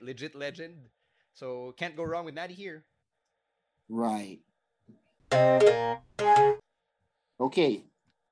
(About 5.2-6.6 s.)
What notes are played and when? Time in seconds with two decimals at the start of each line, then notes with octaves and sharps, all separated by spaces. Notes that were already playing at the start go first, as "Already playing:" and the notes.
5.32 C3 C4 D#5 F5
5.60 G#3
5.66 A#2 A#3
6.19 G#3
6.25 G#5
6.36 C#3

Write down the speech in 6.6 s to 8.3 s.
Okay.